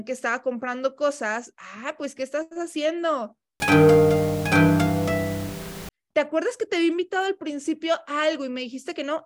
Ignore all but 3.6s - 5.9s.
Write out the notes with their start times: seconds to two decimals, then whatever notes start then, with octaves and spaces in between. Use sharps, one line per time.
3.62 G#5
3.68 G2 D#3 G5
3.89 F5
4.10 F5
4.45 G#5
4.52 G2 E3 G5
4.80 F5
5.07 E5